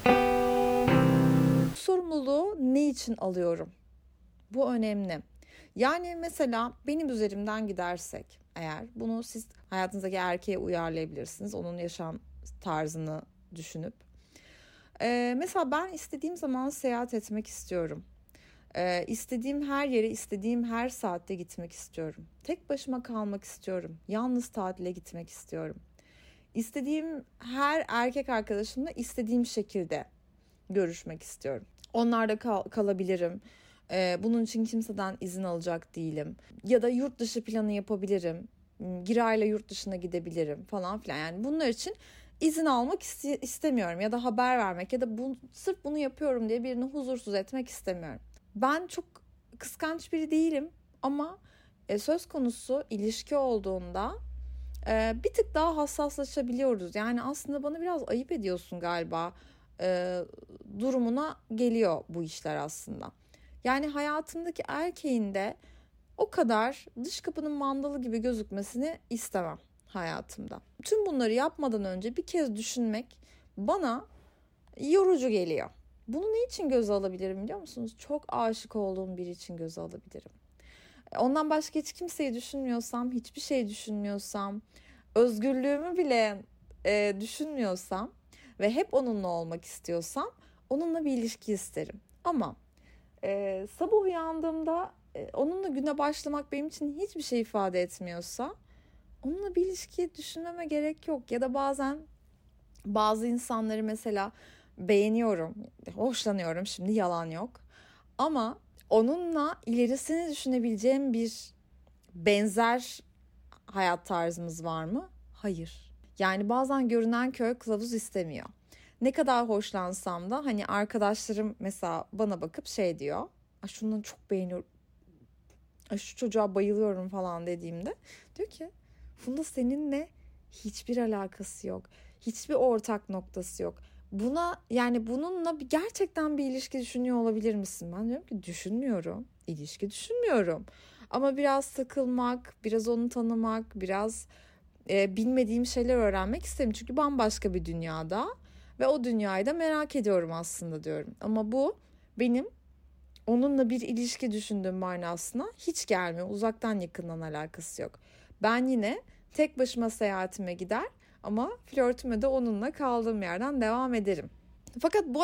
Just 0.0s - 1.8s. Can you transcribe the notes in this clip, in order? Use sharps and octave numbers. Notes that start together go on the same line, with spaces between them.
B3 G4
C3 D#3 E3 G3 C4